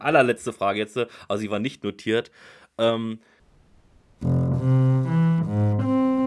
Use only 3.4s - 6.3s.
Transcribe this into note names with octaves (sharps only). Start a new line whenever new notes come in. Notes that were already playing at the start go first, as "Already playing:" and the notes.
F1
C3
E3
G#2
C4